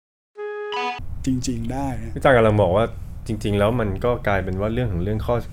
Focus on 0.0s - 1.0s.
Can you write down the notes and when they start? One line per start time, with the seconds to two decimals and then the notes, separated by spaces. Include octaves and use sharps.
0.38 G#4
0.74 F#5 B5